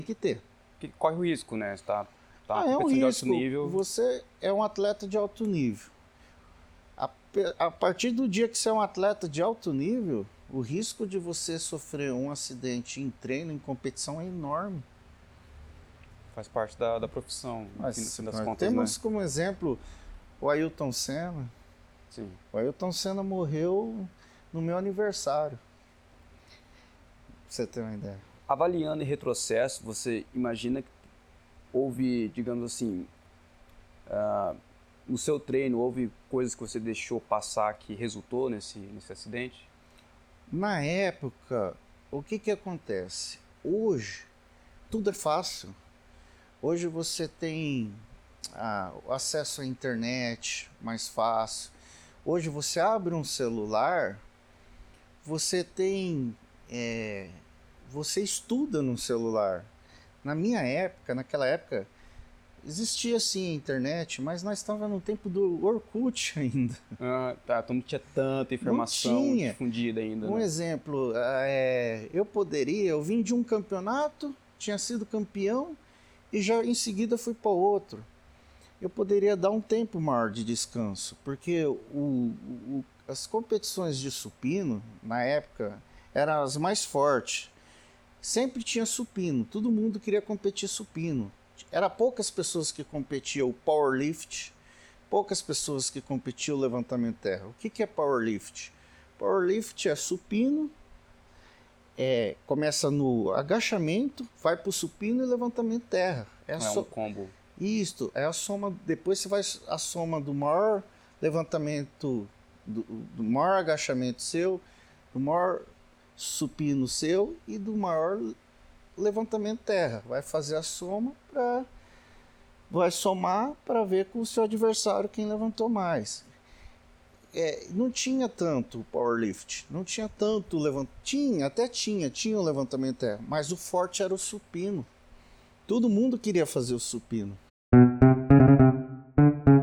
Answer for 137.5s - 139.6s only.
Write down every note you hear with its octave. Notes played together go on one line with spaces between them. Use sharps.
B2
C3
C#3
C3
C#3
C3
D3
C#3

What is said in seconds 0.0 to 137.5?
que ter. Que corre o risco, né? Você tá, tá ah, é um risco. de alto nível. Você é um atleta de alto nível a partir do dia que você é um atleta de alto nível, o risco de você sofrer um acidente em treino, em competição, é enorme. Faz parte da, da profissão, Mas, no fim das contas, Temos né? como exemplo o Ailton Senna. Sim. O Ailton Senna morreu no meu aniversário. Pra você ter uma ideia. Avaliando em retrocesso, você imagina que houve, digamos assim, uh, no seu treino houve coisas que você deixou passar que resultou nesse, nesse acidente? Na época, o que que acontece? Hoje, tudo é fácil. Hoje você tem ah, acesso à internet mais fácil. Hoje você abre um celular, você tem. É, você estuda no celular. Na minha época, naquela época, existia sim a internet, mas nós estávamos no tempo do Orkut ainda. Ah, tá. Então não tinha tanta informação tinha. difundida ainda. Um né? exemplo, é, eu poderia, eu vim de um campeonato, tinha sido campeão e já em seguida fui para outro. Eu poderia dar um tempo maior de descanso, porque o, o, as competições de supino, na época, eram as mais fortes. Sempre tinha supino, todo mundo queria competir supino. Era poucas pessoas que competiam o powerlift, poucas pessoas que competiam o levantamento terra. O que, que é powerlift? Powerlift é supino, é, começa no agachamento, vai para o supino e levantamento terra. É, so... um combo. Isto, é a soma, depois você vai a soma do maior levantamento, do, do maior agachamento seu, do maior supino seu e do maior levantamento terra. Vai fazer a soma para vai somar para ver com o seu adversário quem levantou mais. É, não tinha tanto powerlift, não tinha tanto levantamento. Tinha, até tinha, tinha o levantamento terra, mas o forte era o supino. Todo mundo queria fazer o supino.